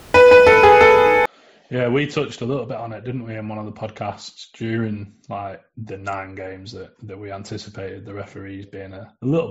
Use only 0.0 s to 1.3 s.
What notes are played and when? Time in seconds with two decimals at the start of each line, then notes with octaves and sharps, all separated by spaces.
0.14 B4
0.31 B4
0.47 A4
0.63 G#4
0.81 A4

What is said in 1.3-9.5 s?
Yeah, we touched a little bit on it, didn't we, in one of the podcasts during like the nine games that, that we anticipated the referees being a, a little